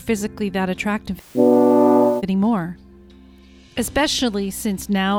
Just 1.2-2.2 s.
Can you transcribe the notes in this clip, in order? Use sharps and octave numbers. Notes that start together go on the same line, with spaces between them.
B2 B3 D4